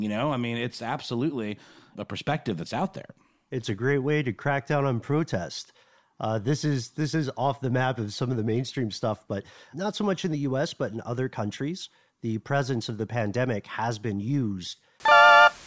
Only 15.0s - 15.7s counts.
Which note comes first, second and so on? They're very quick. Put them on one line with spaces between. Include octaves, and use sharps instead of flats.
A5 D5 F5